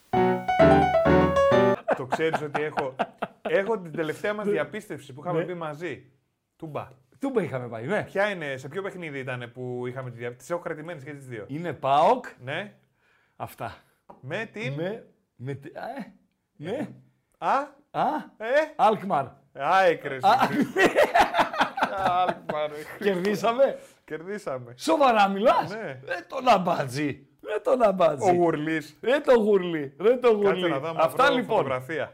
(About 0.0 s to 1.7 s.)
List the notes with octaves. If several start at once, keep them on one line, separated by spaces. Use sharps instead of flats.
B2 F#3 F#5
F#5
E2 D3 G3 E5
G5
F#5
E5
E2 D3 F#3 C#5
C#5
C#5
B2 G3 D5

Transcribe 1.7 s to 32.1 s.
Το ξέρεις ότι έχω, έχω την τελευταία μας διαπίστευση που είχαμε Ναι. πει μαζί. Τούμπα. Τούμπα είχαμε πάει, ναι. Ποια είναι, σε ποιο παιχνίδι ήταν που είχαμε τη διαπίστευση. Τις έχω κρατημένες και τις δύο. Είναι ΠΑΟΚ, Ναι. αυτά. Με την... Με, με, τι- α, ε, ναι, Α, α, ε, Αλκμαρ. α, έκρες. Αλκμαρ. Κερδίσαμε. Κερδίσαμε. Σοβαρά μιλάς; Ναι. Ρε τον αμπάτζι. Ρε τον αμπάτζι. Ο Γουρλής. Ρε το γουρλί, ρε το γουρλί. Κάτσε να δω άμα Αυτά βρω λοιπόν. φωτογραφία.